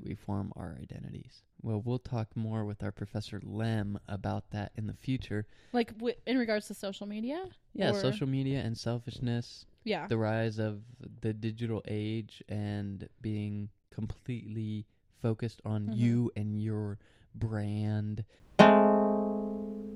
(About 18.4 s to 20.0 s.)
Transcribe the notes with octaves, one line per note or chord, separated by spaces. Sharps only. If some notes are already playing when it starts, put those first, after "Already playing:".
G#3 A3 C4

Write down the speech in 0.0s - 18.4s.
we form our identities? Well, we'll talk more with our professor Lem about that in the future. Like w- in regards to social media? Yeah, Or- social media and selfishness, Yeah. the rise of the digital age and being completely focused on Mhm. you and your brand